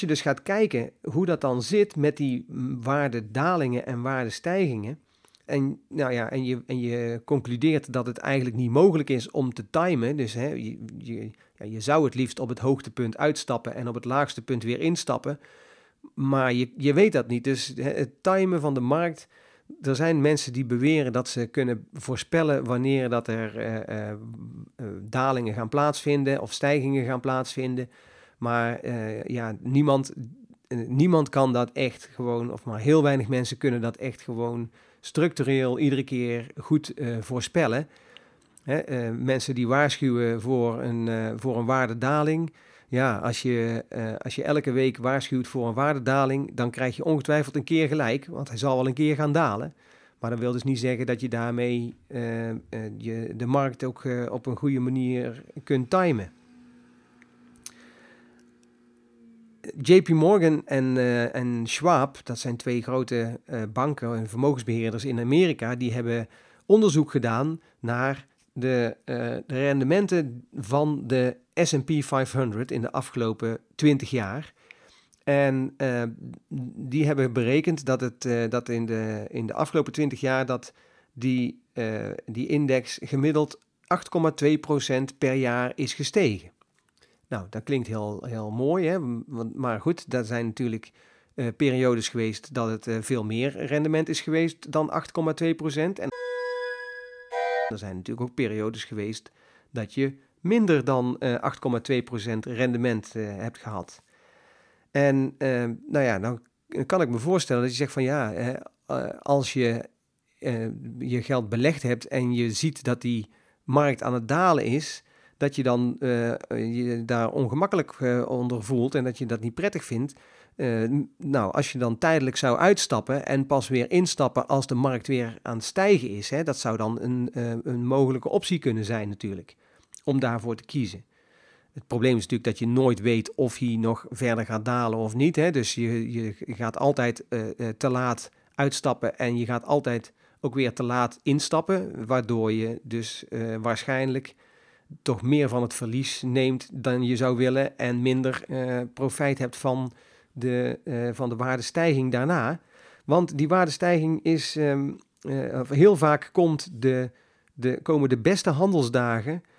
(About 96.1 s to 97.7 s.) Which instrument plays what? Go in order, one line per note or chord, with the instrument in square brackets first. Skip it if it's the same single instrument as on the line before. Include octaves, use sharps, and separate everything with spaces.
[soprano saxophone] B4 [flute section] G#6
[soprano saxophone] B4 [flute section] D#5 G5 [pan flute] F5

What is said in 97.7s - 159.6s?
er zijn natuurlijk ook periodes geweest dat je minder dan uh, eh, 8,2% rendement hebt gehad. En nou ja, dan kan ik me voorstellen dat je zegt van ja, als je je geld belegd hebt en je ziet dat die markt aan het dalen is, dat je dan uh, je daar ongemakkelijk uh, onder voelt en dat je dat niet prettig vindt. Uh, nou, als je dan tijdelijk zou uitstappen en pas weer instappen als de markt weer aan het stijgen is, hè, dat zou dan een, een mogelijke optie kunnen zijn natuurlijk, om daarvoor te kiezen. Het probleem is natuurlijk dat je nooit weet of hij nog verder gaat dalen of niet. Hè? Dus je, je gaat altijd te laat uitstappen en je gaat altijd ook weer te laat instappen, waardoor je dus waarschijnlijk toch meer van het verlies neemt dan je zou willen en minder uh, profijt hebt van de, uh, van de waardestijging daarna. Want die waardestijging is um, heel vaak komt de, de, komen de beste handelsdagen